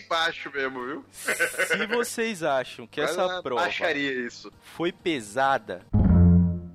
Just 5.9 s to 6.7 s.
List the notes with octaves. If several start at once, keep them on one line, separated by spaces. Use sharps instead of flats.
G#2
F2
F#2
F2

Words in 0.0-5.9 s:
baixo mesmo, viu? Se vocês acham que essa prova Baixaria isso. foi pesada,